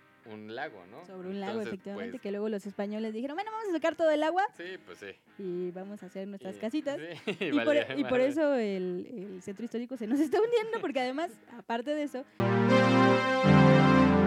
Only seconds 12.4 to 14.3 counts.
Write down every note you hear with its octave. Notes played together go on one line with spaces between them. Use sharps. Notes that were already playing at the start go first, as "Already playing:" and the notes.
Already playing: A#2 G3
C4 C5
F2 D3 G3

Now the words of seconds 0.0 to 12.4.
un lago, ¿no? Sobre un lago, Entonces, efectivamente, pues, que luego los españoles dijeron, bueno, vamos a sacar todo el agua Sí, pues sí. y vamos a hacer nuestras Y- casitas. sí, Y, por, valía y por eso el, el centro histórico se nos está hundiendo, porque además, aparte de eso,